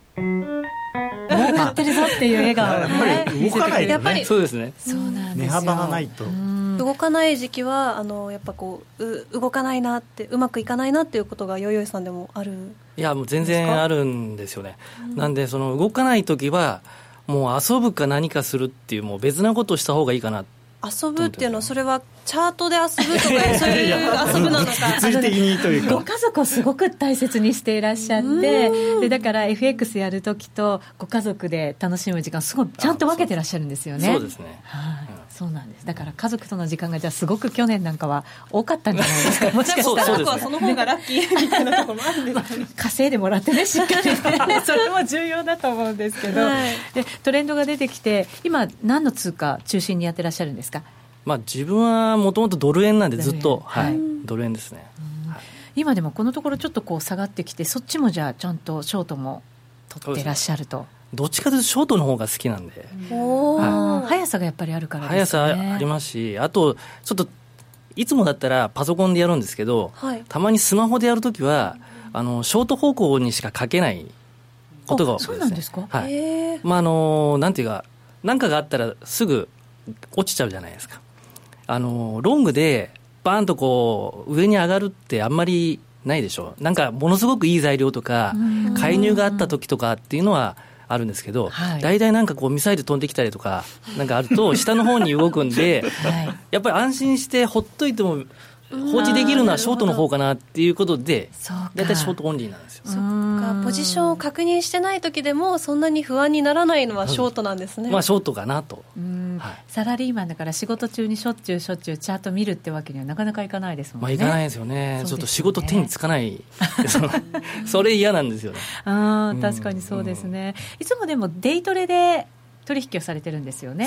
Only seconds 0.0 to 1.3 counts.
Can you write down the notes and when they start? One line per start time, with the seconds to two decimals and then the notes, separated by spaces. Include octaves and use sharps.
0.18 F#3
0.42 D4
0.64 A#5
0.95 B3
1.12 G#3